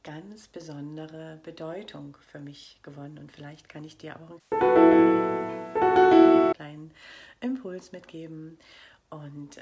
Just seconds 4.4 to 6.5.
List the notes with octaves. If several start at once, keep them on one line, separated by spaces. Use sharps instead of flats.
A4
F#4 B4
E4 A4
E4
A4
F#4
F#4
E4